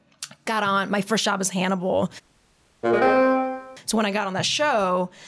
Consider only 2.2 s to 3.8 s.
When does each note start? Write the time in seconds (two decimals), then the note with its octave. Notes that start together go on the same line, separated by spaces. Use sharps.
2.84 A#2
2.93 G#3
3.02 C4